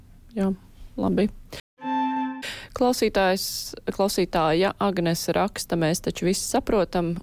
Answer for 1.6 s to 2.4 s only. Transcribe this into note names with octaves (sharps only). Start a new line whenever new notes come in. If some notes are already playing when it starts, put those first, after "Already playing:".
C4 A5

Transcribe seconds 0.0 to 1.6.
jā. Labi.